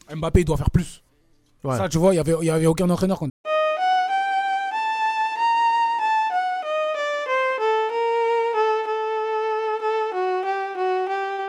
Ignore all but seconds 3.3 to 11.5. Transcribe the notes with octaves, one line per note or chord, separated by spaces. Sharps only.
D#5
F#5
G5
A5
A#5
A5
F#5
D#5
D5
C5
A4
A#4
A4
A4
A4
F#4
G4
F#4
G4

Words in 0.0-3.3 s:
Mbappé il doit faire plus. Ouais. Ça, tu vois, il y avait, il y avait aucun entraîneur.